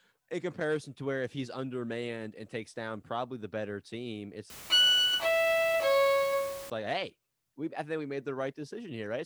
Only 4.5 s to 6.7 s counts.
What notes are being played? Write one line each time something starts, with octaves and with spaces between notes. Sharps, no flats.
F#6
E5
C#5